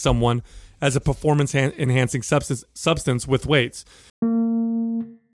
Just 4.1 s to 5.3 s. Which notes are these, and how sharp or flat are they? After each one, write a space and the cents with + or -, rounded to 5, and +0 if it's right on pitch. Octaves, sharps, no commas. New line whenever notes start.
A#3 -30